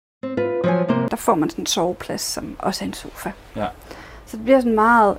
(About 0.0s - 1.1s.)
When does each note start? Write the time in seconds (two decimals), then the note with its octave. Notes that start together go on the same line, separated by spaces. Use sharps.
0.23 C4
0.37 F4 B4
0.64 F3 F#3 G#5
0.88 C3 A#3 C5